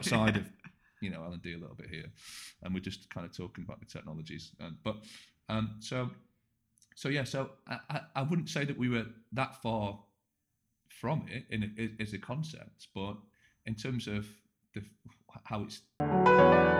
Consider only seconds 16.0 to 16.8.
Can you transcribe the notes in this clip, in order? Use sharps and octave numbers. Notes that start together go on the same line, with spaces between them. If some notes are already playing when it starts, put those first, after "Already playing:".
Already playing: E2 D3 A3
F#3
B4
E2 C#5
D5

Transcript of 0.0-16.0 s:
outside of you know Alan D a little bit here, and we're just kind of talking about the technologies. Um, but um, so so yeah, so I, I, I wouldn't say that we were that far from it in a, as a concept, but in terms of the how it's